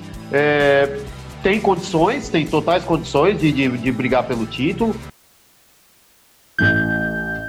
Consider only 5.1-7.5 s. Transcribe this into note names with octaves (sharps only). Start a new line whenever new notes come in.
A1 A2 E3 G6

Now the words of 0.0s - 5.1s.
É, tem condições, tem totais condições de, de, de, brigar pelo título,